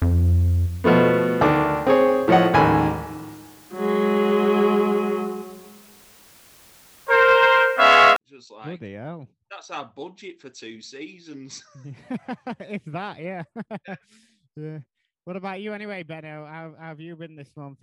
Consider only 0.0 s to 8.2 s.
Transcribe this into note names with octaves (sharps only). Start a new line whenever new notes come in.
F2
B2 F3 A3 B3
D2 D#3 D4 D6
C4 G#4 C#5
A2 F3 C#5 D#5 F#5
A1 D#2 G#2 G#5 B5
F#3 G#3
A#4 C5
G#3 B3 C#4 C#5 E5 F5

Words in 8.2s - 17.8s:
Just like Bloody hell. that's our budget for two seasons. if that, yeah. yeah. What about you anyway, Benno? How, how, have you been this month?